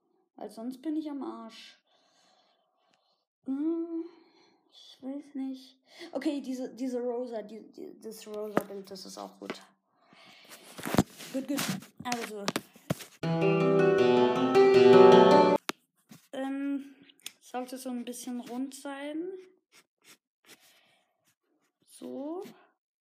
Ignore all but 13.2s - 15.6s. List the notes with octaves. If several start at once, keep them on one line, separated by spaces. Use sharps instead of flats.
E3
G3
C4
F#4
B2
A3
C4
G4
B2
F#3
A3
D4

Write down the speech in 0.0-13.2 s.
Weil sonst bin ich am Arsch. Hm, ich weiß nicht. Okay, diese, diese Rosa, die, die, das Rosa-Bild, das ist auch gut. Gut, gut. Also,